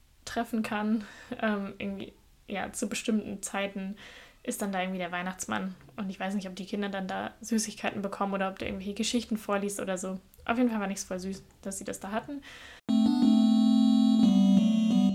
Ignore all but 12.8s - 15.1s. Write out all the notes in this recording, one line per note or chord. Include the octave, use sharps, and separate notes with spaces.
A3 C4
B3 D4
A3 C4
C4
G3 B3
F#3 A3
G3 B3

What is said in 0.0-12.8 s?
treffen kann. Ähm, irgendwie, ja, zu bestimmten Zeiten ist dann da irgendwie der Weihnachtsmann. Und ich weiß nicht, ob die Kinder dann da Süßigkeiten bekommen oder ob der irgendwelche Geschichten vorliest oder so. Auf jeden Fall war nichts voll süß, dass sie das da hatten.